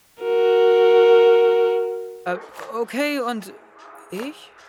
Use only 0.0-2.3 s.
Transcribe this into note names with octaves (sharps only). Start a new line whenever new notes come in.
F#4 A#4